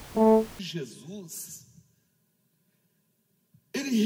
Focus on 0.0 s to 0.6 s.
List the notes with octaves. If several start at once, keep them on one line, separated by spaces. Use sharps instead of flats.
A3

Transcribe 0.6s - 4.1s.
Jesus? Ele